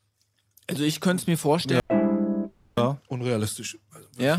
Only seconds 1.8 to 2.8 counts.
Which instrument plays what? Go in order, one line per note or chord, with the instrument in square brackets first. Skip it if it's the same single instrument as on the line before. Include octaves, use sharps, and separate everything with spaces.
[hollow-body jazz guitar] G3 G#3 D4 E4 C5 E5